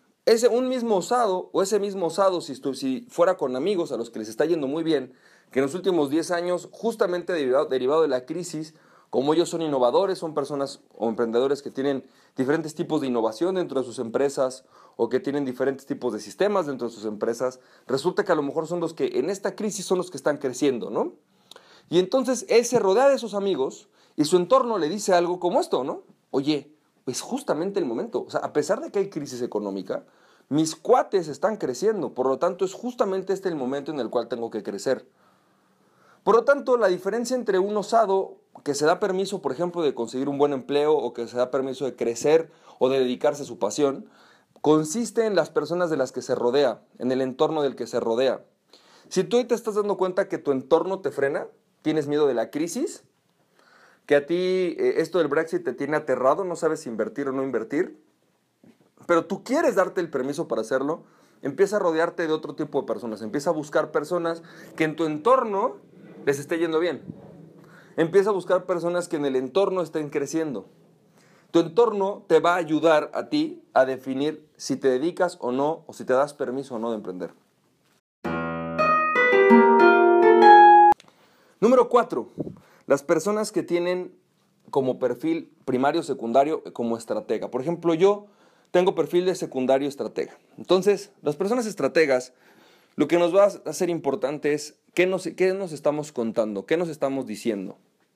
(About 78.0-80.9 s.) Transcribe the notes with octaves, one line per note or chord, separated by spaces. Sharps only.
E2
D#5
B4
G4
A#3
F4
A4
G#5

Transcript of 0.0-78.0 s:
ese, un mismo osado, o ese mismo osado, si, si fuera con amigos a los que les está yendo muy bien, que en los últimos 10 años, justamente derivado, derivado de la crisis, como ellos son innovadores, son personas o emprendedores que tienen diferentes tipos de innovación dentro de sus empresas o que tienen diferentes tipos de sistemas dentro de sus empresas, resulta que a lo mejor son los que en esta crisis son los que están creciendo, ¿no? Y entonces él se rodea de esos amigos y su entorno le dice algo como esto, ¿no? Oye, es justamente el momento. O sea, a pesar de que hay crisis económica, mis cuates están creciendo, por lo tanto es justamente este el momento en el cual tengo que crecer. Por lo tanto, la diferencia entre un osado que se da permiso, por ejemplo, de conseguir un buen empleo o que se da permiso de crecer o de dedicarse a su pasión, consiste en las personas de las que se rodea, en el entorno del que se rodea. Si tú hoy te estás dando cuenta que tu entorno te frena, tienes miedo de la crisis, que a ti eh, esto del Brexit te tiene aterrado, no sabes invertir o no invertir, pero tú quieres darte el permiso para hacerlo, empieza a rodearte de otro tipo de personas, empieza a buscar personas que en tu entorno les esté yendo bien. Empieza a buscar personas que en el entorno estén creciendo. Tu entorno te va a ayudar a ti a definir si te dedicas o no, o si te das permiso o no de emprender.